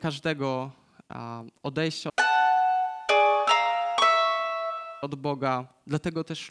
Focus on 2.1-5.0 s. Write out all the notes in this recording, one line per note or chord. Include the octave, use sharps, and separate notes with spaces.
F#5 A5
G#4 D5 C#6
F5 A#5 E6
E5 C#6